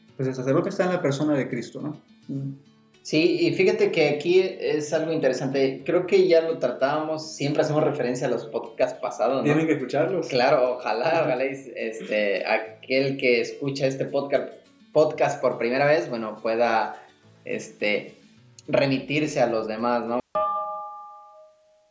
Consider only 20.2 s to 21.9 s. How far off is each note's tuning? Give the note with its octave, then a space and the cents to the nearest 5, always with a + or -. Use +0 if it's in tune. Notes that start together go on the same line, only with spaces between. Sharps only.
D#5 +0 G#5 +0 D6 +25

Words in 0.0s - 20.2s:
pues el sacerdote está en la persona de Cristo, ¿no? Sí, y fíjate que aquí es algo interesante. Creo que ya lo tratábamos, siempre hacemos referencia a los podcasts pasados, ¿no? Tienen que escucharlos. Claro, ojalá, ojalá este, aquel que escucha este podcast, podcast por primera vez, bueno, pueda este, remitirse a los demás, ¿no?